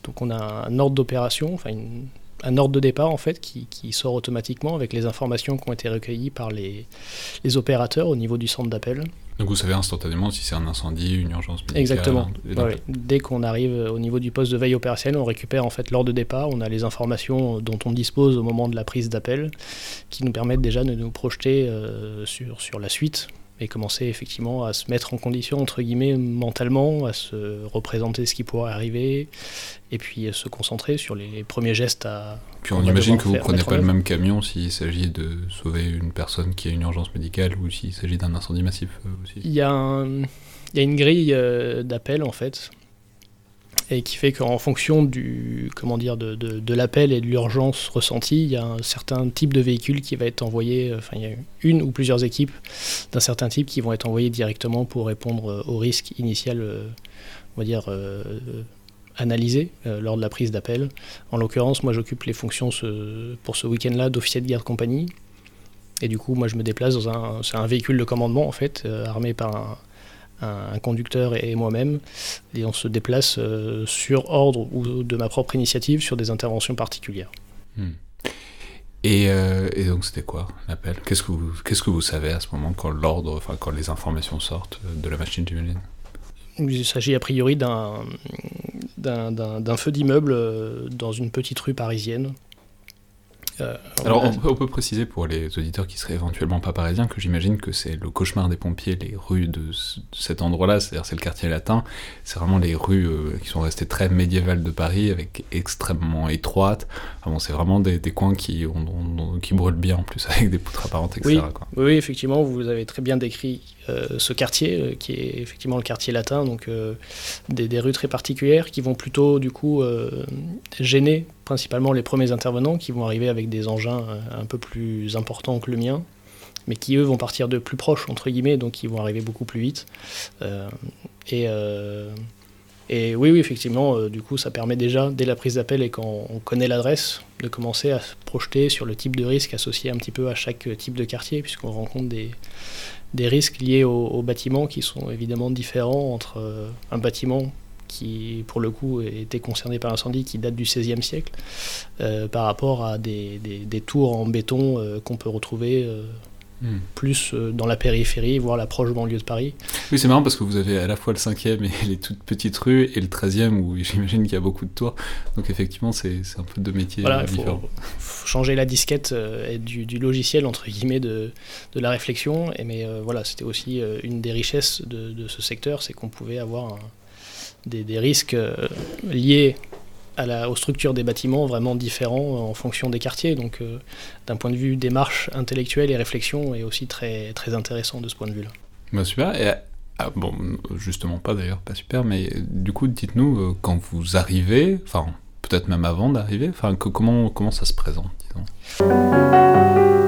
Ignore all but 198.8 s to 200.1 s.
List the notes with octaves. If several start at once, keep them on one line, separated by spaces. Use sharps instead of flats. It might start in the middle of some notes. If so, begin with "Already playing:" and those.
Already playing: F#2 G3
B3
C#3 F#3 C#4
F#4
G2 F#4
G4